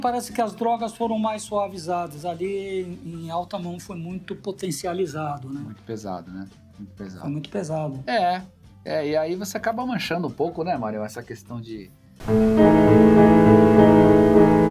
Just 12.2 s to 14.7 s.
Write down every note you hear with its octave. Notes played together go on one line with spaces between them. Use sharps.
A2
E3 G#3 D#4
A2
E3 G#3 D#4
A2
E3 G#3 D#4
A2
E3 G#3 D#4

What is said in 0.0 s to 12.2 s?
parece que as drogas foram mais suavizadas. Ali em alta mão foi muito potencializado, né? Muito pesado, né? Muito pesado. Foi muito pesado. É. É, e aí você acaba manchando um pouco, né, Mário, essa questão de,